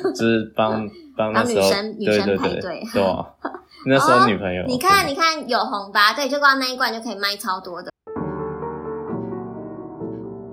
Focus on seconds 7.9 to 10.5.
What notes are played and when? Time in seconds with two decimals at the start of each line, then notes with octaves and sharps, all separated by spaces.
8.07 A4
8.16 D#2 D3 F#3 G4
8.39 A4
8.62 A#4
8.85 A4
9.08 C2 A#2 F#3 G4
9.31 F#4
9.54 D#4
9.77 F#4
10.00 C2 A#2 F#3 A4
10.23 G4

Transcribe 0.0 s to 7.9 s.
就是帮帮那时候女生女生排队，对啊。那时候女朋友，哦、你看，你看有红吧？对，就光那一罐就可以卖超多的。